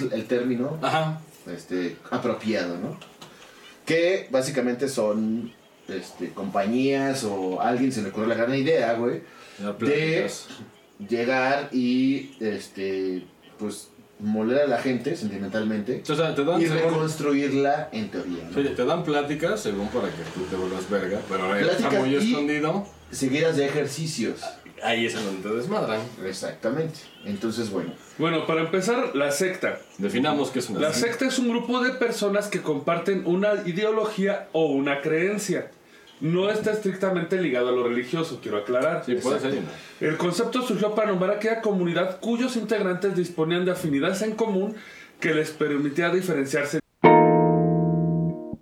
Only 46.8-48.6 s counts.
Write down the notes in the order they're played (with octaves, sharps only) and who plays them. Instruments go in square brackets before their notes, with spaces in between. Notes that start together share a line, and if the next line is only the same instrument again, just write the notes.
[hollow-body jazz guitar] E2 A4 A#5 [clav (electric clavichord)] A#3 D#4 F4